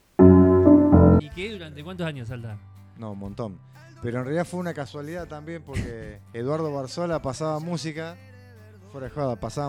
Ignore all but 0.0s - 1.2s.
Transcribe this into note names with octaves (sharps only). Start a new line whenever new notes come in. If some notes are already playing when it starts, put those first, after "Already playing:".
F#2
D4
F1